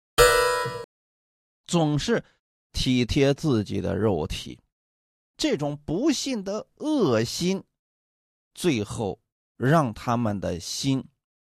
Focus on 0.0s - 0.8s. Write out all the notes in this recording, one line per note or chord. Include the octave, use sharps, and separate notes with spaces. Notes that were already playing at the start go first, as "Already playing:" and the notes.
E4 A#4 B4 D5 E5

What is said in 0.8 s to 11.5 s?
总是体贴自己的肉体，这种不信的恶心，最后让他们的心